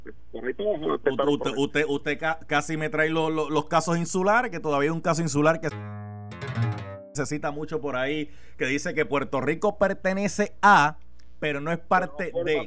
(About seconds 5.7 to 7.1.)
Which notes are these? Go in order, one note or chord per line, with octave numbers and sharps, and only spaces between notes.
G#2
F2
C#3
C3
A#2
G#2
F2
G2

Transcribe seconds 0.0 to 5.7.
Pues, usted, usted, casi me trae los casos insulares, que todavía hay un caso insular que